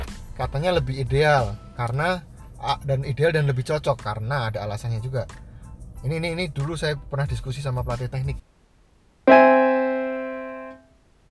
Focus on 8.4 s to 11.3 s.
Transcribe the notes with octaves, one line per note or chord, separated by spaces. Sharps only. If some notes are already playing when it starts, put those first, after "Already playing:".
C4 E5 G#5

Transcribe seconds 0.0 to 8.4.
katanya lebih ideal karena dan ideal dan lebih cocok karena ada alasannya juga ini ini ini dulu saya pernah diskusi sama pelatih teknik.